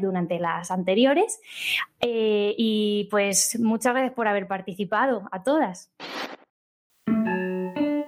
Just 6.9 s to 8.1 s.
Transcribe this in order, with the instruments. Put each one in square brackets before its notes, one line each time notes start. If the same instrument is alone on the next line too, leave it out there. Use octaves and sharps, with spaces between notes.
[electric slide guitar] A3
F#3 A5
D4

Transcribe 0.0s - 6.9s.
durante las anteriores eh, y pues muchas gracias por haber participado a todas.